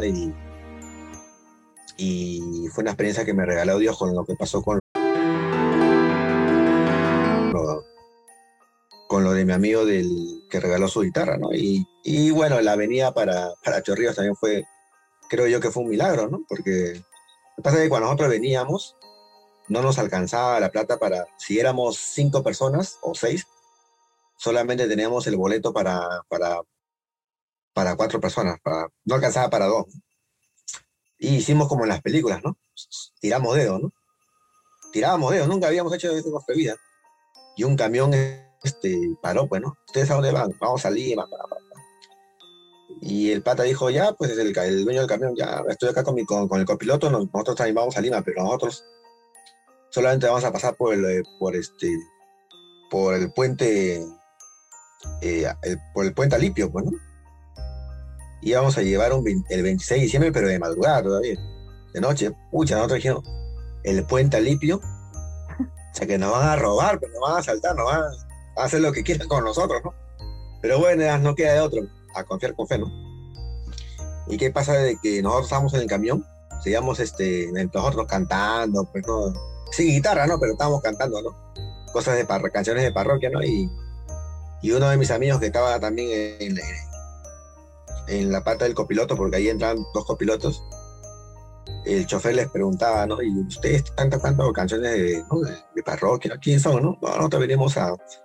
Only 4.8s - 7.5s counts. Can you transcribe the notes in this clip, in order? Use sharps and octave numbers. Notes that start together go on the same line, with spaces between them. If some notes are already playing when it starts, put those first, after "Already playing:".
E4 G4 G5
E3
F#2
B3 A4 A5
E4
G4 G5
E3
F#2
B3
E4
E3
F#2
B3
A3